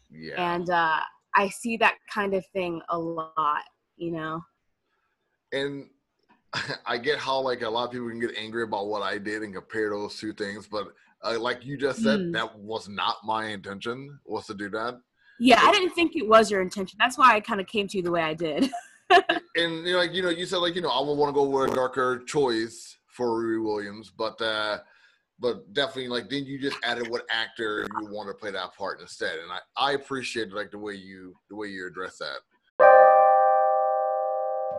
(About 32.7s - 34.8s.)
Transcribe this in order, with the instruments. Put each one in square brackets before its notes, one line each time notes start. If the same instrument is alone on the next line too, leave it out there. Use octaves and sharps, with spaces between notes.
[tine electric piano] C5 D5 D#5 G5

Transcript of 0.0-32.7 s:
Yeah. And uh, I see that kind of thing a lot, you know. And I get how like a lot of people can get angry about what I did and compare those two things, but uh, like you just said, Mm. that was not my intention was to do that. Yeah, I didn't think it was your intention. That's why I kind of came to you the way I did. And you know, like you know, you said like you know, I would want to go with a darker choice for Riri Williams, but uh, but definitely like then you just added what actor you want to play that part instead, and I I appreciate like the way you the way you address that.